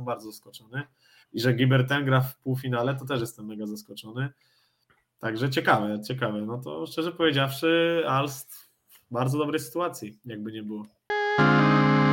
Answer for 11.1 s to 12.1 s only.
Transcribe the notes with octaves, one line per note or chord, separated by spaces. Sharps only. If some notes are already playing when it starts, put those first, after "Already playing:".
Already playing: G#4
D3 G#3 C4 F4
D#4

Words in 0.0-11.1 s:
bardzo zaskoczony. I że Giberten gra w półfinale, to też jestem mega zaskoczony. Także ciekawe, ciekawe. No to szczerze powiedziawszy, Alst bardzo dobrej sytuacji, jakby nie było.